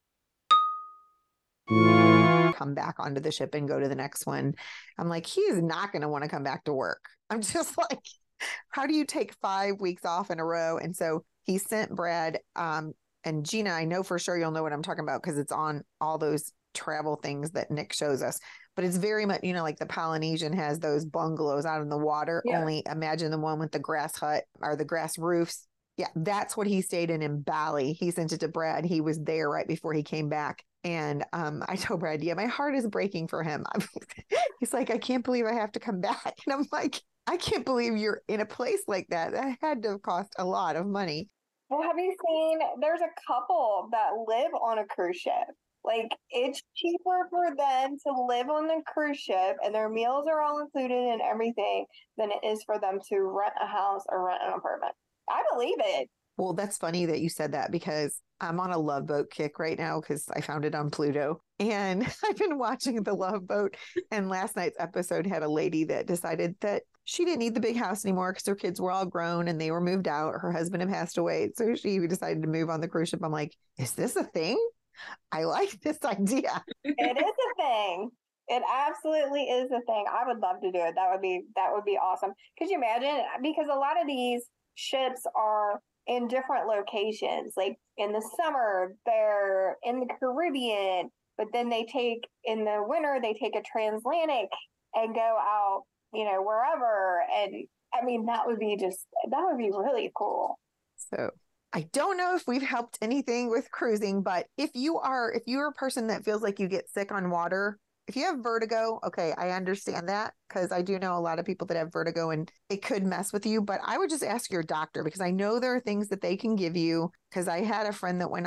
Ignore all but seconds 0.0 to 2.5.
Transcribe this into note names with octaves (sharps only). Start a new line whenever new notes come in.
D#6
A2 E3 F4 C#6